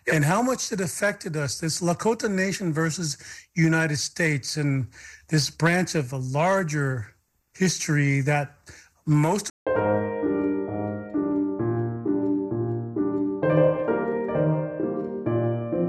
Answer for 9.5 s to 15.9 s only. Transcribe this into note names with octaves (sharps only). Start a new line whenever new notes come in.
C5
G#2 A#4
G3 D4
G#2
G3 D4
A#2
G3 D4
A#2
G3 D4
D#3 C5
D5
C5
G3 A#3 A#4
D5
D#3 C5
G3 A#3
A#2 D5
F3 C4